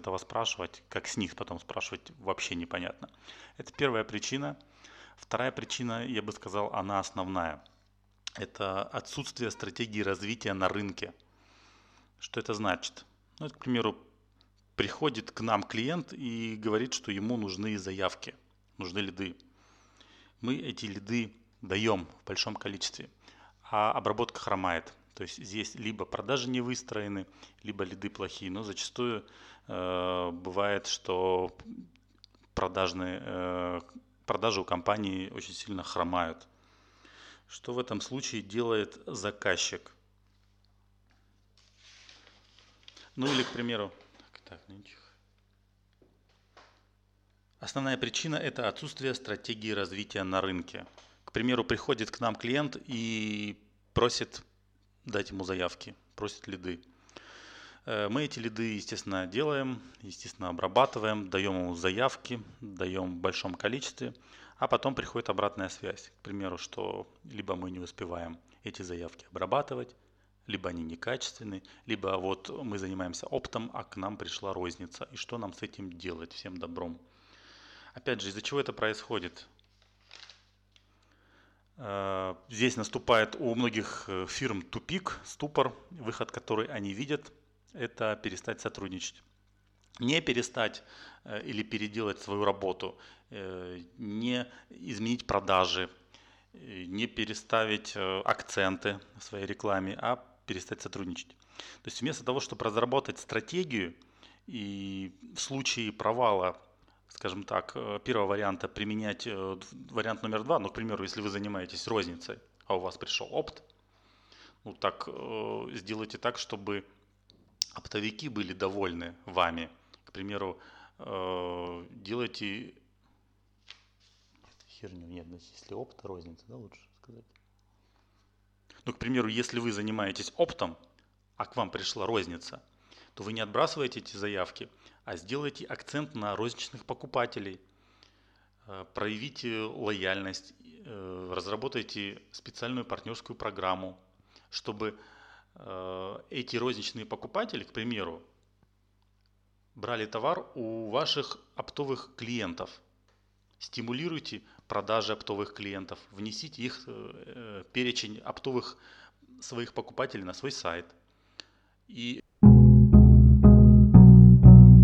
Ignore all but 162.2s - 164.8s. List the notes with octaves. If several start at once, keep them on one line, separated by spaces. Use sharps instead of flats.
C#2 B2 G#3
C#2 B2 G#3
C#2 B2 G#3
C2 B2 F#3
C2 B2 F#3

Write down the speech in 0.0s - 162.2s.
этого спрашивать, как с них потом спрашивать, вообще непонятно. Это первая причина. Вторая причина, я бы сказал, она основная. Это отсутствие стратегии развития на рынке. Что это значит? Ну, к примеру, приходит к нам клиент и говорит, что ему нужны заявки, нужны лиды. Мы эти лиды даем в большом количестве, а обработка хромает. То есть здесь либо продажи не выстроены, либо лиды плохие. Но зачастую э, бывает, что продажные, э, продажи у компании очень сильно хромают. Что в этом случае делает заказчик? Ну или, к примеру, так, ничего. Основная причина– это отсутствие стратегии развития на рынке. К примеру, приходит к нам клиент и просит дать ему заявки, просит лиды. Э, мы эти лиды, естественно, делаем, естественно, обрабатываем, даем ему заявки, даем в большом количестве, а потом приходит обратная связь. К примеру, что либо мы не успеваем эти заявки обрабатывать, либо они некачественны, либо вот мы занимаемся оптом, а к нам пришла розница. И что нам с этим делать, всем добром? Опять же, из-за чего это происходит? Э, здесь наступает у многих э, фирм тупик, ступор, выход, который они видят, это перестать сотрудничать. Не перестать э, или переделать свою работу, не изменить продажи, не переставить акценты в своей рекламе, а перестать сотрудничать. То есть вместо того, чтобы разработать стратегию и в случае провала, скажем так, э, первого варианта применять э, вариант номер два, ну, к примеру, если вы занимаетесь розницей, а у вас пришел опт, ну так э, сделайте так, чтобы оптовики были довольны вами. К примеру, делайте херню, нет, если опт, розница, да, лучше сказать. Ну, к примеру, если вы занимаетесь оптом, а к вам пришла розница, то вы не отбрасываете эти заявки, а сделайте акцент на розничных покупателей. Э, проявите лояльность, э, разработайте специальную партнерскую программу, чтобы э, эти розничные покупатели, к примеру, брали товар у ваших оптовых клиентов– Стимулируйте продажи оптовых клиентов, внесите их э, перечень оптовых своих покупателей на свой сайт и